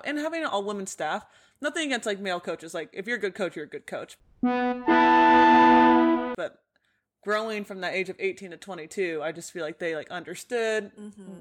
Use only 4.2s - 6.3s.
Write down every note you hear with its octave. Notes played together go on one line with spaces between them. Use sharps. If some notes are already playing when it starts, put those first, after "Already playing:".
B3
B3 E4 A5